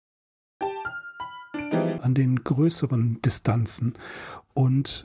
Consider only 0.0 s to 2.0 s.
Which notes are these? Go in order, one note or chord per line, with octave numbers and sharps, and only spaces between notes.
G4 A5
F6
B5
D4 D7
E3 F3 G3 G#3 B3 D#4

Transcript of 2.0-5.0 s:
an den größeren Distanzen und